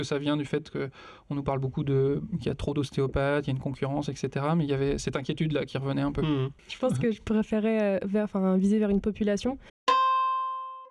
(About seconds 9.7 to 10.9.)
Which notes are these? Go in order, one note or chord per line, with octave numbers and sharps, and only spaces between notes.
C5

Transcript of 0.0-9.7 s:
que ça vient du fait que on nous parle beaucoup de qu'il y a trop d'ostéopathes il y a une concurrence etc mais il y avait cette inquiétude là qui revenait un peu Hmm. Je pense que je préférais euh, vers, enfin, viser vers une population.